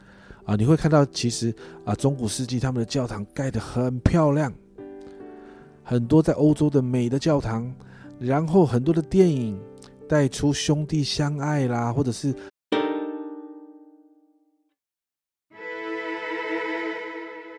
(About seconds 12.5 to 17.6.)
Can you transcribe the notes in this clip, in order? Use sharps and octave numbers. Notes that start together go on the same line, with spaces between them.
D4 D#4 G4 A4 A#4
E4 A4 B4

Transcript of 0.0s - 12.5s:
啊，你会看到，其实啊，中古世纪他们的教堂盖得很漂亮，很多在欧洲的美的教堂，然后很多的电影带出兄弟相爱啦，或者是